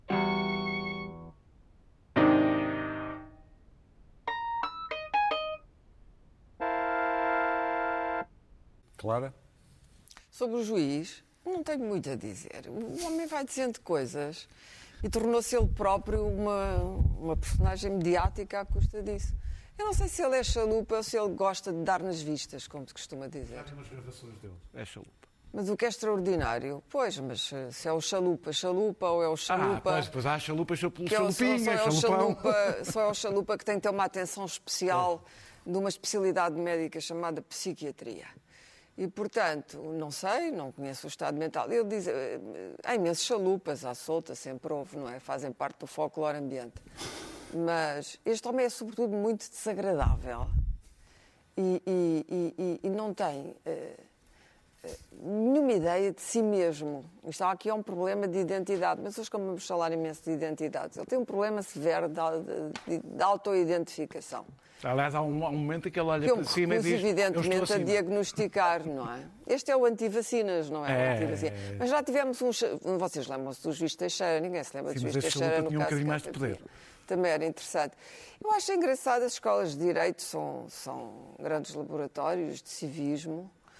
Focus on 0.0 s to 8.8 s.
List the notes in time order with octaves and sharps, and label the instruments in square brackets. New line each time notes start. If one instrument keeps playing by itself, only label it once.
[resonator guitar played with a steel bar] E2 F#4 [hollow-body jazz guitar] G3 [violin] C#6 C#7
[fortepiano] G#2 C3 D#3 C4 D4 D#4
[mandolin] A#5
E6
D#5
G#5
D#5
[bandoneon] E4 A#4 C5 F5 A5